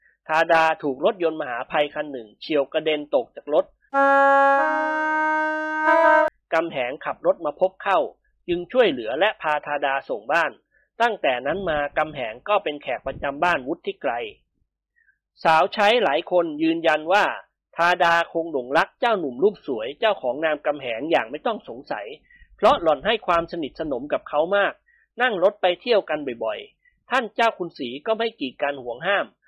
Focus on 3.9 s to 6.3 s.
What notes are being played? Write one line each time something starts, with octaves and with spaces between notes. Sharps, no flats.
C#4
D#4
E4
D#4